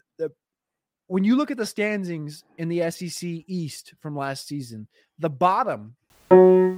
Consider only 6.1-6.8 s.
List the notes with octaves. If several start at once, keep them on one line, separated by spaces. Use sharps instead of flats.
F#3